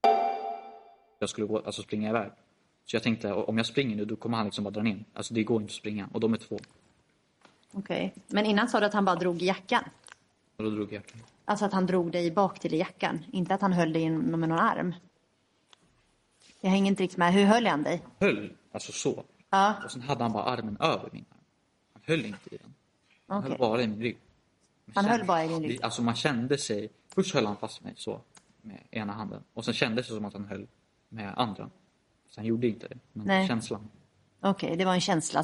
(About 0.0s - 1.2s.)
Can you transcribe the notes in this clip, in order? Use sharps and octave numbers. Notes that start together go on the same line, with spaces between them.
A4 F5 G5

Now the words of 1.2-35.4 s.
jag skulle gå, alltså springa iväg. Så jag tänkte om jag springer nu då kommer han liksom bara dra ner. Alltså det går inte att springa. Och de är två. Okej. Men innan sa du att han bara drog i jackan? Och då drog jag. Alltså att han drog dig bak till jackan? Inte att han höll dig in- med någon arm? Jag hänger inte riktigt med. Hur höll han dig? Höll, alltså så. Ja, Och sen hade han bara armen över min arm. Han höll inte i den. Han okej. höll bara i min rygg. Han höll bara i din rygg? Alltså man kände sig... Först höll han fast mig så. Med ena handen. Och sen kändes det som att han höll med andra. Så han gjorde inte det. Men Nej. känslan. Okej, det var en känsla,